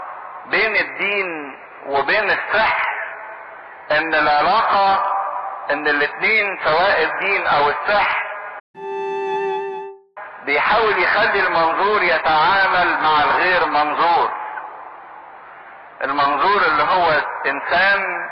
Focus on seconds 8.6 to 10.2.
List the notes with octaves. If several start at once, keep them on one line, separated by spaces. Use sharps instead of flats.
G4 A5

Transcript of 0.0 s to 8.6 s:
بين الدين وبين السحر إن العلاقة إن الاتنين سواء الدين أو السحر